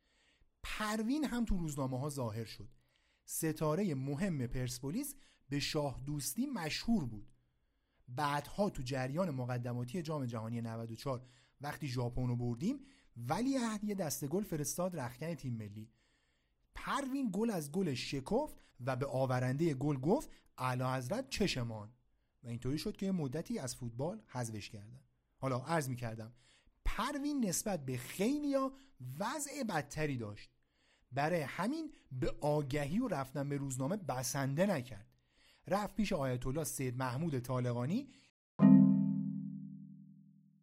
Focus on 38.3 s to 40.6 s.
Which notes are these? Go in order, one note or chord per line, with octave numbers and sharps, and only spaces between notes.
D#3 G3 G#3 C4